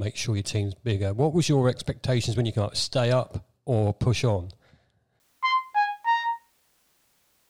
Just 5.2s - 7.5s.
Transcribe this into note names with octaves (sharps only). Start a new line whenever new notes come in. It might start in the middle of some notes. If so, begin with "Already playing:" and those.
C6
G#5
A#5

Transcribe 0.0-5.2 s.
Make sure your team's bigger. What was your expectations when you got stay up or push on?